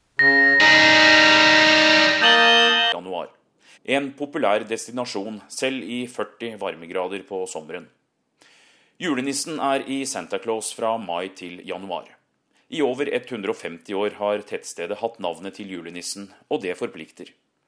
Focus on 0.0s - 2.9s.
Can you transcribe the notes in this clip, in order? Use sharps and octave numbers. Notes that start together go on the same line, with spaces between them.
C#3 A#6
G3 D#4 G#4
A#3 A5 D#6 G6 F#7 G7